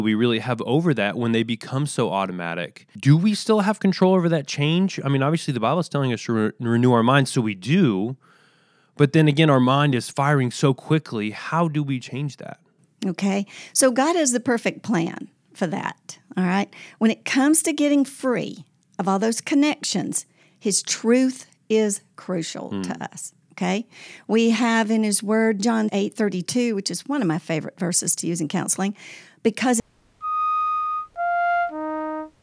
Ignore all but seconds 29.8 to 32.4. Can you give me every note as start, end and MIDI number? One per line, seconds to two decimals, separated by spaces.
30.23 31.02 87
31.18 31.66 77
31.72 32.24 63